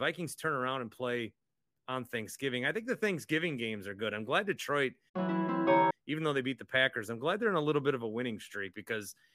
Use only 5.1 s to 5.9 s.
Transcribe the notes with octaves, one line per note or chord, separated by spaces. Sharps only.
E3 F#3
E4
C4 E4
D3 E3 G4 C#5 A#5 D#6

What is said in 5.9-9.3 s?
even though they beat the Packers, I'm glad they're in a little bit of a winning streak because